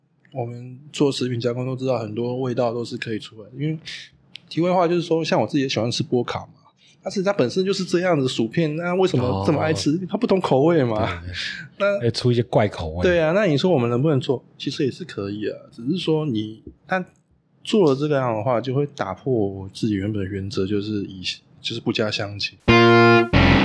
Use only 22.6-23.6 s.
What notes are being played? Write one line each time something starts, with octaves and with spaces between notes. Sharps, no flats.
A#2 F4
F1 C#3 G3